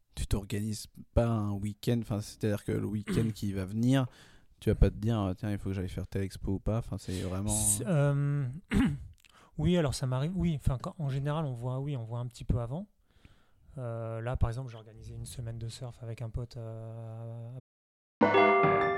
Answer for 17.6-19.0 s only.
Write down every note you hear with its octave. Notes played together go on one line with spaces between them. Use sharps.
G#2 B4 E5
G4 F5
G#1
A6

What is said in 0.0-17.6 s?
Tu t'organises pas un week-end, enfin, c'est-à-dire que le week-end qui va venir, tu vas pas te dire, tiens, il faut que j'aille faire telle expo ou pas. Enfin, c'est vraiment. Euh, oui, alors ça m'arrive. Oui, enfin, quand- en général, on voit, oui, on voit un petit peu avant. Euh, là, par exemple, j'ai organisé une semaine de surf avec un pote euh, à